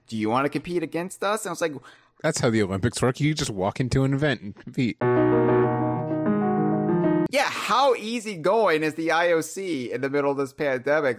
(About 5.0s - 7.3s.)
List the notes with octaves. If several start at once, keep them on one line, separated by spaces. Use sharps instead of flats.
B2
D#4
A#3
B2
B2
D#4
D#3
D#4
G#3
F#4
D#3
D#4
F3
D#4